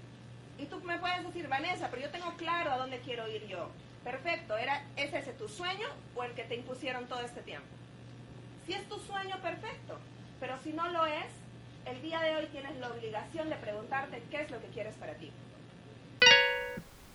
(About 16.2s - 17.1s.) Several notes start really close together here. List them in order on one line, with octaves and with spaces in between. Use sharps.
B4 A#5 C#5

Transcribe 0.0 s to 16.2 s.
y tú me puedes decir, Vanessa, pero yo tengo claro a dónde quiero ir yo. Perfecto, ¿era, ¿es ese tu sueño o el que te impusieron todo este tiempo? Si es tu sueño, perfecto. Pero si no lo es, el día de hoy tienes la obligación de preguntarte qué es lo que quieres para ti.